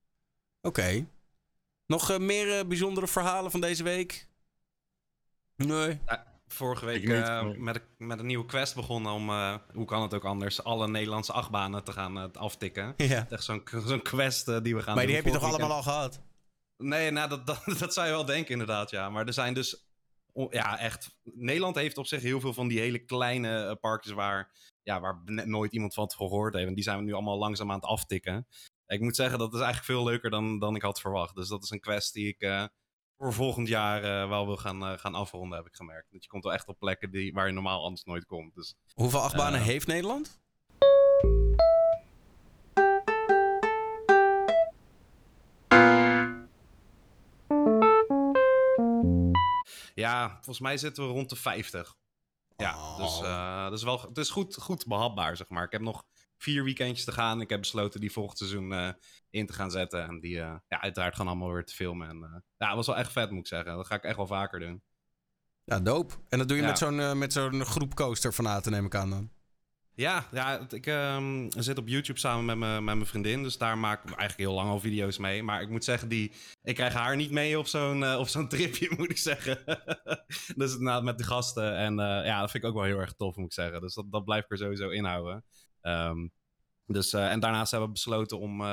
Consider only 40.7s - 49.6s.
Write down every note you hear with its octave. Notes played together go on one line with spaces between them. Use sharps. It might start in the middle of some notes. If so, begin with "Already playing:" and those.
C#5
A1
E5
G4
A4
G4
A4
G4
E5
A#2 B3 F4
D4
A3
A4
C#4
C5
A#3
F2
B5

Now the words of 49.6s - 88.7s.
ja, volgens mij zitten we rond de 50. Ja, Oh. dus dat is wel, het is goed, goed behapbaar, zeg maar. Ik heb nog vier weekendjes te gaan. Ik heb besloten die volgend seizoen in te gaan zetten. En die ja, uiteraard gaan allemaal weer te filmen. En, ja, dat was wel echt vet, moet ik zeggen. Dat ga ik echt wel vaker doen. Ja, dope. En dat doe je Ja. met zo'n eh, met zo'n groep coaster fanaten, neem ik aan dan. Ja, ja het- ik ehm, zit op YouTube samen met mijn met mijn vriendin. Dus daar maak ik eigenlijk heel lang al video's mee. Maar ik moet zeggen, die, ik krijg haar niet mee op zo'n op zo'n tripje, moet ik zeggen. dus inderdaad met de gasten. En eh, ja, dat vind ik ook wel heel erg tof, moet ik zeggen. Dus dat, dat blijf ik er sowieso inhouden. Ehm, dus, en daarnaast hebben we besloten om